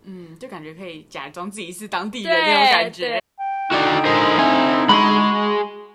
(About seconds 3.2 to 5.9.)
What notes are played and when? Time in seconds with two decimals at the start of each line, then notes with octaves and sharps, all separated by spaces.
3.40 G5
3.71 D3 D#4 E4 F#4 D5
4.05 G#3 A#4 C5
4.38 C4 E5 G#5
4.89 G#3 F#4 B5 C6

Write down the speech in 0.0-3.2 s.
嗯，就感觉可以假装自己是当地人那种感觉。